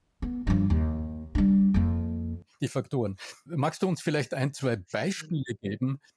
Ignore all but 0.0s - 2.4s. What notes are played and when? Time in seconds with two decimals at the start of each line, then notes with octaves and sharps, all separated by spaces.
0.22 B3
0.47 G2 F3
0.70 D#2
1.35 G3 D4
1.74 F2 A#3